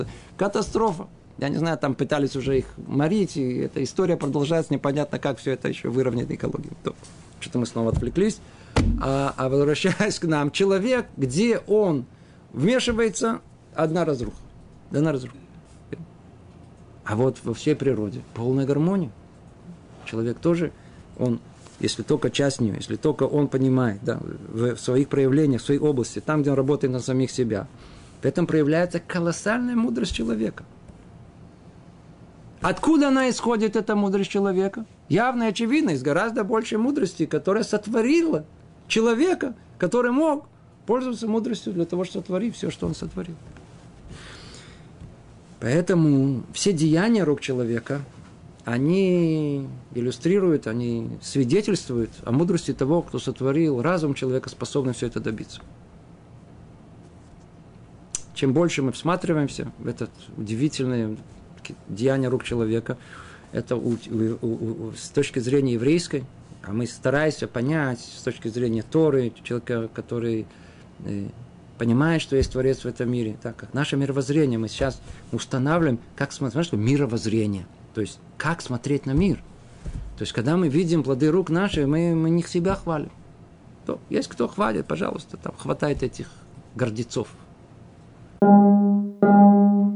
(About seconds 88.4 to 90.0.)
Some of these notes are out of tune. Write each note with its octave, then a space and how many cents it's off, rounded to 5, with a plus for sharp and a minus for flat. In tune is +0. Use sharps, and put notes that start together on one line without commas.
G#3 -45
G#3 -45